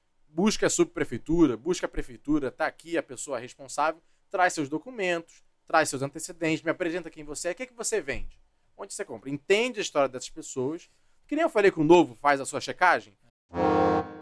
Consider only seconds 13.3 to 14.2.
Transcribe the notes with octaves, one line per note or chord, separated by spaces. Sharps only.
F2 G#2 D#3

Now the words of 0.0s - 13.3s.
busca a subprefeitura, busca a prefeitura, tá aqui a pessoa responsável, traz seus documentos, traz seus antecedentes, me apresenta quem você é, o que, é que você vende, onde você compra. Entende a história dessas pessoas. Que nem eu falei que o novo faz a sua checagem.